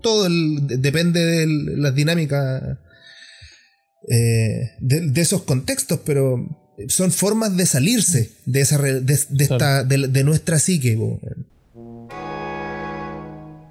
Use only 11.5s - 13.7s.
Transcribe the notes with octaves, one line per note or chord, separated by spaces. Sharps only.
A#2
C#2 D#3 B3 G#4 B4 C#5 G#5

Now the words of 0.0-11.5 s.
todo el, depende de las dinámicas eh, de, de, esos contextos, pero son formas de salirse de esa de, de esta de, nuestra psique.